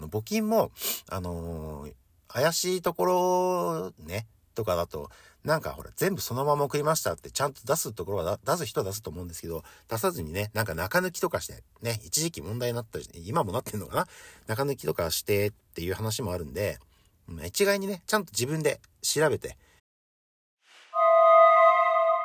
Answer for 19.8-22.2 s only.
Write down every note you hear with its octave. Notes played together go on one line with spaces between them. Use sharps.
E5 F5 C6 D#6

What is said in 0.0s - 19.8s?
あの、募金も、あのー、怪しいところ、ね、とかだと、なんかほら、全部そのまま送りましたってちゃんと出すところは出す人は出すと思うんですけど、出さずにね、なんか中抜きとかして、ね、一時期問題になったり、今もなってんのかな？中抜きとかしてっていう話もあるんで、一概にね、ちゃんと自分で調べて、